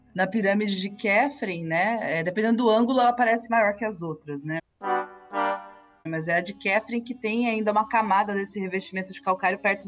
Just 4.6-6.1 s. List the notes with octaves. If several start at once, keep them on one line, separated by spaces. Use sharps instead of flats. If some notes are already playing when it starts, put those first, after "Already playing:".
G3 B3 D4 F#4
G3 A#3 D4